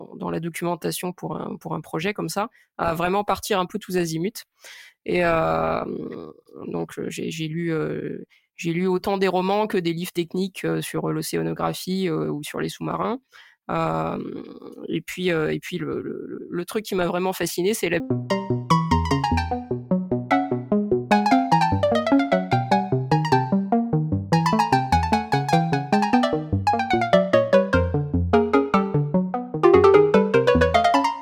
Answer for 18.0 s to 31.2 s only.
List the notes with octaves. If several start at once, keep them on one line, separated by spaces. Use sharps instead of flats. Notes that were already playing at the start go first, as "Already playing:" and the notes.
Already playing: C4
B2
G3 A#5 C6
B2
E3 B5 C#6
E2 A#5 C6
B5
C#3 A#5 C6
G#5 A#5
E2
G5 A5
B3
B2
F#3
B2
C#4 E5 F#5
B2
G#3
B2
G#3 F#5 G#5
G#5
C4 F5 G5
E3 G#5 A#5
G5 A5
G2
D5
A#3 D#5
E5
C#4
F5
F#3 E5 F#5
B2 F5 G5
G3 F#5 G#5
C3
D#3 G#5 A#5
A#5
C3 G5 A5
G3
A#3
D#3
G2
E3 G#5 A#5
A5 B5
A3
G#5 A#5
C3 G5 A5
E2 F#5 G#5
A5
A3 F#5 G#5
C#3 F#5 G#5
G#5
E3 F5 G5
C#3 F#5 G#5
G#3 G5 A5
G#5 A#5
B3 G5 A5
D5 E5
D#3
G2
G#5
A#3
G5
A#2 F#5
F5
F#3 D5 E5
A#2 C#5 D#5
G3 B4 C#5
F2 A#4 C5
D3
F2
A#3 G#4 A#4
C#4 G#4 A#4
G3 G4 A4
D3
F#3
B3
D#3
F4 G4
F#2 F#4 G#4
G4 A4
D#3 G#4 A#4
G3 A4 B4
C3 A#4 C5
B4 C#5
E2
B4 C#5
A3 D#5 F5
D#5 F5
C#4 A5 B5
A#5 C6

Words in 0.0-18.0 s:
dans, la documentation pour un pour un projet comme ça à vraiment partir un peu tous azimuts. Et donc j'ai lu lu autant des romans que des livres techniques sur l'océanographie ou sur les sous-marins et puis, euh, et puis le, le, le, truc qui m'a vraiment fasciné, c'est la